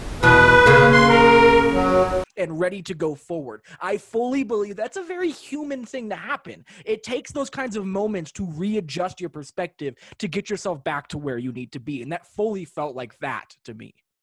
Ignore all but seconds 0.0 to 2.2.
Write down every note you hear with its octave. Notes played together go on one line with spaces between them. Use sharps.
E2 B2 B4
C#3 A#3
C6
A#4
F#3